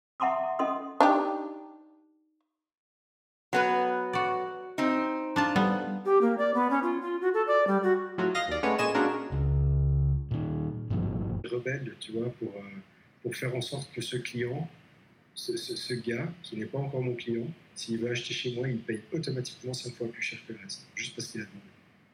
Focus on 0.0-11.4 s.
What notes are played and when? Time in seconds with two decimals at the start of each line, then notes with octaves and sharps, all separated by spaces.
0.20 E5 F#5 A#5 C6 D6 D#6
0.59 C#4 A4 D#5 C6 D#6
1.00 D4 D#4 G4
3.53 F#3 B3 B4
4.13 F#4 D5
4.78 C4 D#4
5.36 D4 F4 A5
5.56 G3 B3
6.05 G4
6.22 A#3
6.38 D5
6.54 B3
6.71 C#4
6.83 F4
7.02 F4
7.21 F#4
7.34 A4
7.48 D5
7.67 G3
7.83 F#4
8.18 A2 F#3 F4 F#4
8.35 D#5 F5 A#6
8.48 D#2 D5
8.63 G#3 A3 B3 C#4 C#5
8.78 A#2 G#3 D#5 G#5 E7
8.94 G#3 A#3 C#4 D4 F#4 A#4
9.32 C#2
10.31 A#2 D#3
10.90 G#1 G2 A#2 F3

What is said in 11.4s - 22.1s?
rebelle, tu vois, pour, euh, pour faire en sorte que ce client, ce, gars, qui n'est pas encore mon client, s'il veut acheter chez moi, il paye automatiquement 5 fois plus cher que le reste, juste parce qu'il a demandé.